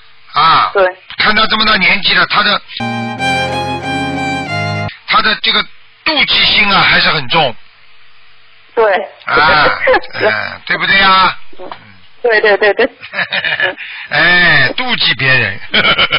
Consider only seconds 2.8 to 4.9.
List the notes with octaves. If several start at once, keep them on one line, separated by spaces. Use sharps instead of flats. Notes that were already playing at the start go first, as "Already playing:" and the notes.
Already playing: A#2 G#3 G5
F2 C3 F3 G#3 G5
G#5
F2 C#3 G#3 G5
G5
G#2 D#3 G#3 F5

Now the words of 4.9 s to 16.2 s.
他的这个妒忌心啊还是很重。对。啊，嗯， 对不对呀？对对对对，哎，妒忌别人。